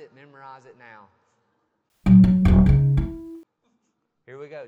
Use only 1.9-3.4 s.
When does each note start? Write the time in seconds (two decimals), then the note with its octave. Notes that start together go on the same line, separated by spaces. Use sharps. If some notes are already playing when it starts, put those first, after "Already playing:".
2.06 A#2 F#3
2.24 F#3
2.45 D#1 F#3
2.66 C#3 D#4
2.97 E4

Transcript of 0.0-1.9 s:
it, memorize it now.